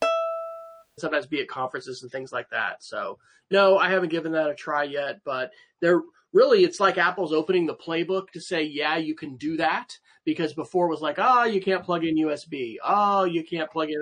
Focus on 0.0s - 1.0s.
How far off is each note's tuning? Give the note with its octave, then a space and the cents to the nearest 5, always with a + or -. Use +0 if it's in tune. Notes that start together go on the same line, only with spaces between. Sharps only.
E5 +5